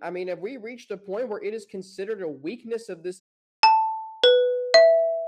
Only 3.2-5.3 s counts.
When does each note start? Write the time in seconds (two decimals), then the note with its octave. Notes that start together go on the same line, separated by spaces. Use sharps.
3.63 A5
4.24 B4
4.74 E5